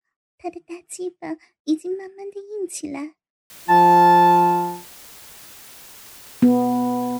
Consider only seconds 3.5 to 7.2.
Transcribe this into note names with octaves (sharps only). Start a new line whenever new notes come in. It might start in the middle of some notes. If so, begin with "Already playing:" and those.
F3 F4 A5
B3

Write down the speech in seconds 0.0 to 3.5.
他的大鸡巴，已经慢慢的硬起来，